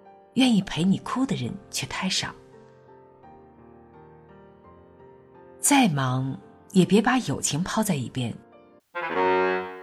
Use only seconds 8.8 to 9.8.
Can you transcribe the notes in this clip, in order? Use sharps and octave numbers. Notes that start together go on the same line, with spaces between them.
F3
E3
E2
F#2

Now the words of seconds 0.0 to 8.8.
愿意陪你哭的人却太少。再忙也别把友情抛在一边，